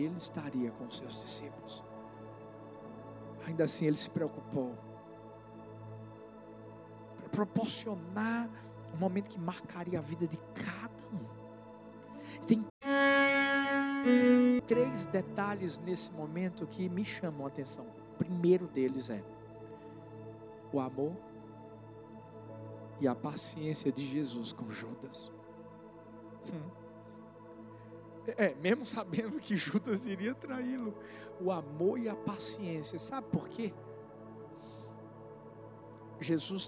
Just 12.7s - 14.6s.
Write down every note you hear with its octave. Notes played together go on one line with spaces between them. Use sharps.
C#4
B3